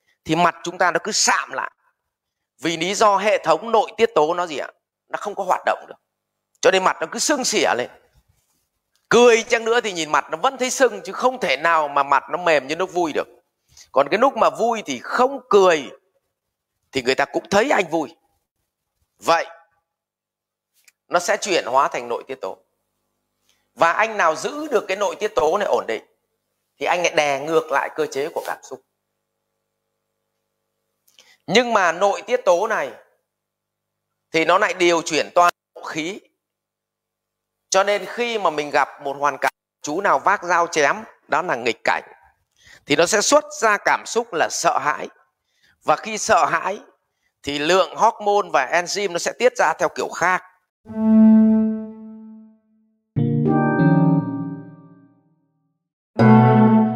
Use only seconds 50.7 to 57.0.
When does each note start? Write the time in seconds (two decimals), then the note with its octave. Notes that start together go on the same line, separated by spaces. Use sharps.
50.88 A3
53.16 A#2 D3 A#3
53.45 D4 D#4 G4
53.79 D#3 F3 C#4
56.19 B2 A3